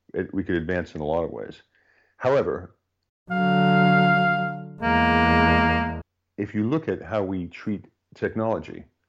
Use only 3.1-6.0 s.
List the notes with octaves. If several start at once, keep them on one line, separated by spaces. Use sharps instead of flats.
D3 F#3 F5
E2 G#3 A#3